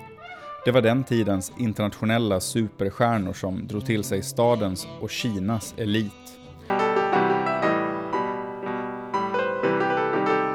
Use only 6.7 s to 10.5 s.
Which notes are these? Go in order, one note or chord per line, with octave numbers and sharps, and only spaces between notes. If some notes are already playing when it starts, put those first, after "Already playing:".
Already playing: B2 G3 G4
A4
G4
C3 E3 G3 F#4
G4
E5
A2 E3 G3 D#5
B2 G3 B5
B2 G3
A2 G3 B5
B4
C5
C3 E3 G3 B4
G4
B4
A4
C3 D#3 G3 G4
A4
G4